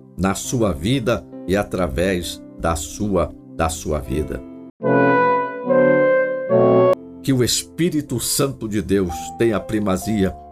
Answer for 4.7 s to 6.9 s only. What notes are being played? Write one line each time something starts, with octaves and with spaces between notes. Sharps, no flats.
C3 F3 A3 C#4 B4
D3 F#3 B3 D4 C5
B2 F#3 A3 C4 C#5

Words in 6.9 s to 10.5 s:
Que o Espírito Santo de Deus tenha primazia